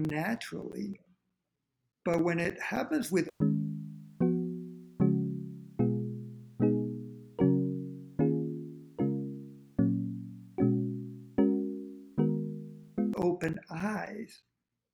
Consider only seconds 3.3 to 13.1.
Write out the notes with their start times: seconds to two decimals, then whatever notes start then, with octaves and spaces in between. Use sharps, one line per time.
3.40 D#3 G#3 C#4
4.20 F3 B3 F#4
5.00 C#3 F3 G#3 C#4 F#4
5.79 B2 G#3 B3 F4 G#4
6.60 B2 G#3 B3 D#4 G#4
7.39 C#3 F#3 C#4 F#4 A#4
8.19 D#3 A#3 C#4 F4 G#4
8.99 C#3 G#3 C#4 F4 A#4
9.79 A#2 F#3 A#3 C#4
10.58 B2 G#3 C#4 F#4
11.38 G#3 C#4 F#4 A#4
12.18 D#3 G#3 B3 F#4 A#4
12.98 G#3 B3 F4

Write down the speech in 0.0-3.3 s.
naturally. But when it happens with